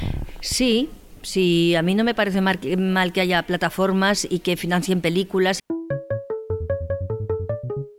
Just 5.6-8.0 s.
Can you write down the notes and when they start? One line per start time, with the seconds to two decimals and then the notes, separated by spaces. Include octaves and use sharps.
5.70 E4
5.90 C#3 C#5
6.10 A2 C#5
6.30 A4
6.50 F#2 A4
6.60 E2
6.69 F#2 C#5
6.80 E2
6.89 F#2 C#5
7.00 F#2
7.10 A2 A4
7.20 G#2
7.29 F#2 A4
7.39 F#2
7.49 A2 D5
7.63 B2
7.70 G#4
7.76 C#3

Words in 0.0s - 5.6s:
Sí, sí, a mí no me parece mar- mal que haya plataformas y que financien películas